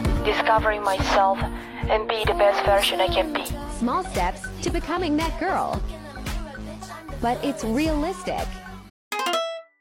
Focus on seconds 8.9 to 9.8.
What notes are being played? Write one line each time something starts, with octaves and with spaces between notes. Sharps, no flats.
G#4
C5
F4
E5